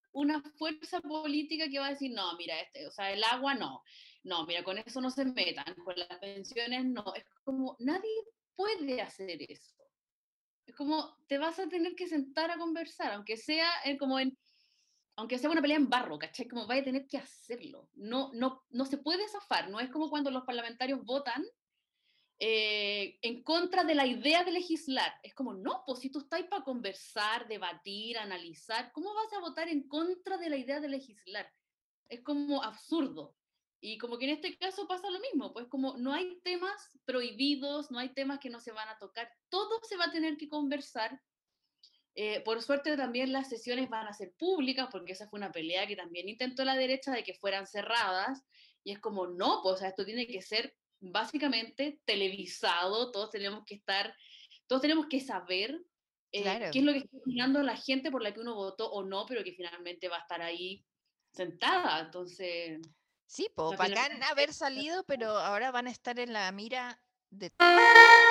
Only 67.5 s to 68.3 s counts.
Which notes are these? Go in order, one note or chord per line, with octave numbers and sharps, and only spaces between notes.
F4
A#4
A#4